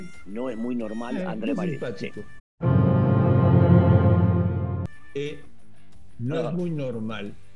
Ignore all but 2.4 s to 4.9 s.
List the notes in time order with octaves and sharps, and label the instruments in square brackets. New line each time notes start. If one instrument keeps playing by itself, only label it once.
[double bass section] G#1 F#2 A2 C3 F3